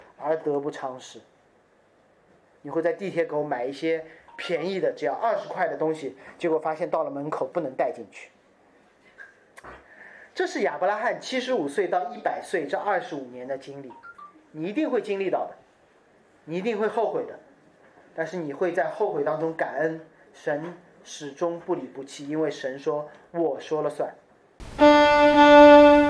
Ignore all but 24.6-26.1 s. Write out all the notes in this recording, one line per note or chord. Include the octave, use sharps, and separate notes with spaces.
D4
D4